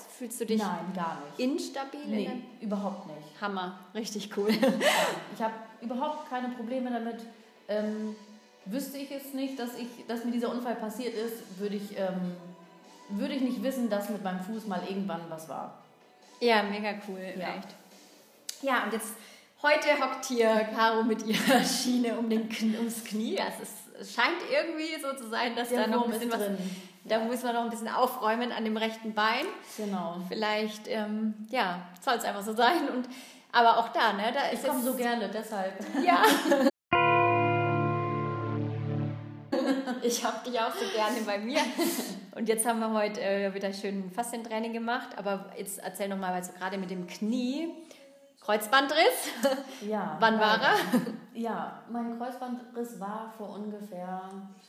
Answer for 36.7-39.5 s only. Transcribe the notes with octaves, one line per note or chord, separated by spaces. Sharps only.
A2 D3 F4 B4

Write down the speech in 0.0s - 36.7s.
Fühlst du dich Nein, gar nicht. instabil? Nee, überhaupt nicht. Hammer, richtig cool. Ich habe überhaupt keine Probleme damit. Ähm, wüsste ich es nicht, dass, ich, dass mir dieser Unfall passiert ist, würde ich, ähm, würde ich nicht wissen, dass mit meinem Fuß mal irgendwann was war. Ja, mega cool, ja. echt. Ja, und jetzt heute hockt hier Caro mit ihrer Schiene um den Knie, ums Knie. Also es scheint irgendwie so zu sein, dass Der da noch ein bisschen was. Drin. Da ja. muss man noch ein bisschen aufräumen an dem rechten Bein. Genau. Vielleicht, ähm, ja, soll es einfach so sein. Und aber auch da, ne? Da ich komme so gerne, deshalb. Ja,